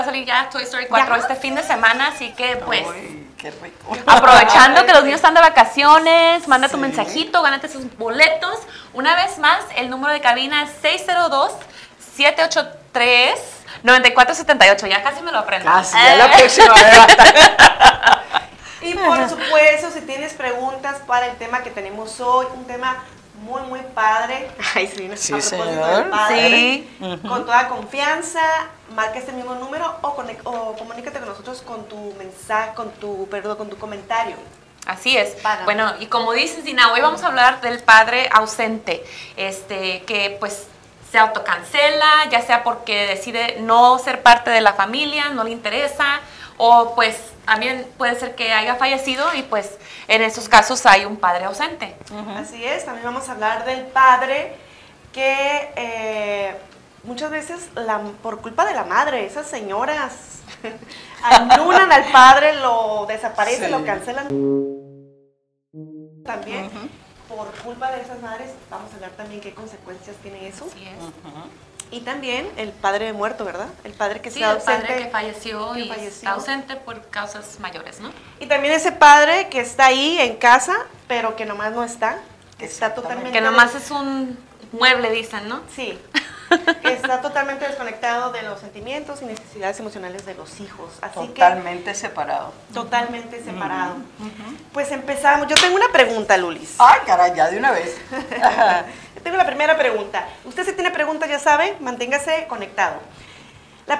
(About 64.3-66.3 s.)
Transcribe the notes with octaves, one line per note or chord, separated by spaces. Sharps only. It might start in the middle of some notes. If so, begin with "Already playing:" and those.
Already playing: C#3
D#3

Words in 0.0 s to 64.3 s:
a salir ya Toy Story 4 ¿Ya? este fin de semana, así que pues... Uy, qué rico. Aprovechando que los niños están de vacaciones, manda tu mensajito, gánate sus boletos. Una vez más, el número de cabina es 602-783-9478. Ya casi me lo aprendo. Casi, ya Eh. la próxima vez va a estar. Y por supuesto, si tienes preguntas para el tema que tenemos hoy, un tema muy, muy padre. Ay, sí, Sí, a propósito señor. del padre. Sí. Con toda confianza, marca este mismo número o, o comunícate con nosotros con tu mensaje, con tu, perdón, con tu comentario. Así es. Para. Bueno, y como dices, Dina, hoy vamos a hablar del padre ausente, este, que pues se autocancela, ya sea porque decide no ser parte de la familia, no le interesa, o pues también puede ser que haya fallecido y pues en esos casos hay un padre ausente. Así es, también vamos a hablar del padre que eh, muchas veces la- por culpa de la madre, esas señoras anulan al padre, lo desaparecen, Sí. lo cancelan